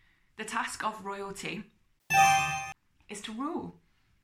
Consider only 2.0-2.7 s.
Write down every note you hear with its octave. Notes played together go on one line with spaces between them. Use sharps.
D#5 G5 A5 C6 D6